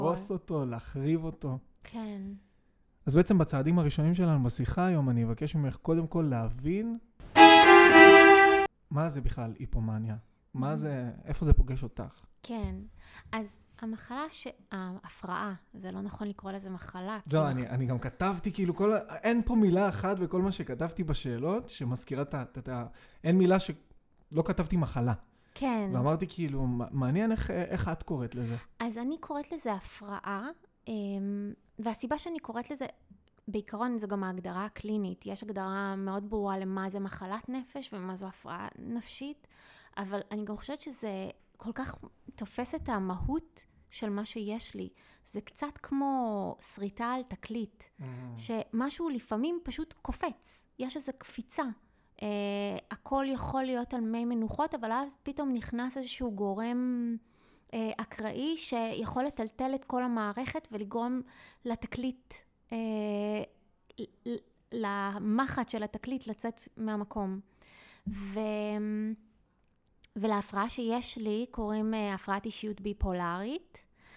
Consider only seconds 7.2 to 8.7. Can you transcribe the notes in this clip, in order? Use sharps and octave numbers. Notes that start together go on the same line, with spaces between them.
E4 G#4
F4 G4
E4 G4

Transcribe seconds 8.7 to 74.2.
מה זה בכלל היפומניה. מה Mhm. זה, איפה זה פוגש אותך. כן. אז המחלה, ש... ההפרעה, זה לא נכון לקרוא לזה מחלה. לא, מח- אני, אני גם כתבתי, כאילו, כל, אין פה מילה אחת בכל מה שכתבתי בשאלות שמזכירה את ה... ה- אין מילה שלא כתבתי מחלה. כן. ואמרתי, כאילו, "מ- מעניין איך, איך את קוראת לזה. אז אני קוראת לזה הפרעה, אמ, והסיבה שאני קוראת לזה, בעיקרון זו גם ההגדרה הקלינית. יש הגדרה מאוד ברורה למה זה מחלת נפש ומה זו הפרעה נפשית, אבל אני גם חושבת שזה כל כך תופס את המהות של מה שיש לי. זה קצת כמו שריטה על תקליט. שמשהו לפעמים פשוט קופץ, יש איזו קפיצה. Uh, הכל יכול להיות על מי מנוחות, אבל אז פתאום נכנס איזשהו גורם uh, אקראי שיכול לטלטל את כל המערכת ולגרום לתקליט, uh, למחט של התקליט לצאת מהמקום. ו... ולהפרעה שיש לי קוראים uh, הפרעת אישיות ביפולרית,